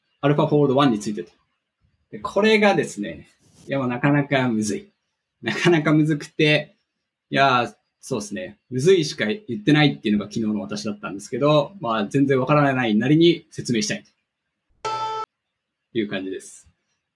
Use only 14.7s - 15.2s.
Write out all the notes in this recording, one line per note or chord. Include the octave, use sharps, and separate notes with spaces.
A4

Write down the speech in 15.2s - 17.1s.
という感じです。